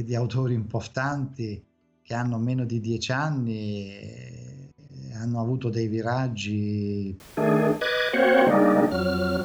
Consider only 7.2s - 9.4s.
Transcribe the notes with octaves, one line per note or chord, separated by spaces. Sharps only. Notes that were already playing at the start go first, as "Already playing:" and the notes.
D#3 A3 D4 G#4
B4 D#5 D6 F#6 G#6
A#3 C4 F#4 C5 C#5 F#5
C#3 G3 G#3 A#3 D4 D#4
F2 F#3 F6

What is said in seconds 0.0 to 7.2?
di autori importanti che hanno meno di dieci anni hanno avuto dei viraggi